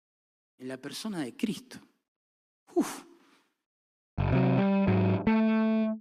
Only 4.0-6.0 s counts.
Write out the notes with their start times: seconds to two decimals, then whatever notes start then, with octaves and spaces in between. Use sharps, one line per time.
4.18 F#1
4.32 C3 F#3
4.58 G3
4.87 G#2 F#3
5.27 A3